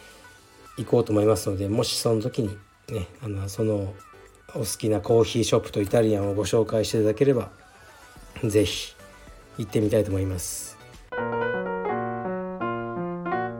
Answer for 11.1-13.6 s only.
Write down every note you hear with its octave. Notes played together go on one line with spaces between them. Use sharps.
B4
A#2 A#4
A#4
B4
F#3
A#4
G#4
A#2 F#4
F#3
A#2 F4
F3
F4
A#2 F#4